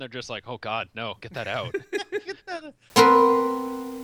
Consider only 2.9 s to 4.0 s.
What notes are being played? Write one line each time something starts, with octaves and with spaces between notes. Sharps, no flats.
B3 C4 A#4 B4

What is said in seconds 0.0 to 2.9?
They're just like, "Oh God, no, get that out." Get that-